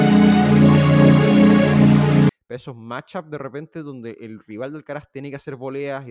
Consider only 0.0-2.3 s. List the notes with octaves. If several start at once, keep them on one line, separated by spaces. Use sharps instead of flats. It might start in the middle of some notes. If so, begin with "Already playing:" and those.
Already playing: F2 D3 G#3 F#5
C#5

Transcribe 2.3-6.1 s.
pa esos matchups de repente donde el rival del Alcaraz tiene que hacer voleas y